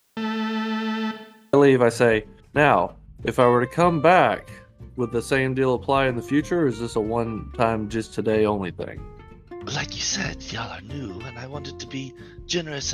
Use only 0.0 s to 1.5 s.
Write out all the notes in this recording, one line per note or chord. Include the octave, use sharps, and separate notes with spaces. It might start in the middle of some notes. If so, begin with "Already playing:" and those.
A3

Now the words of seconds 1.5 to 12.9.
leave, I say, now, if I were to come back, would the same deal apply in the future, or is this a one time, just today only thing? like you said, y'all are new, and I wanted to be generous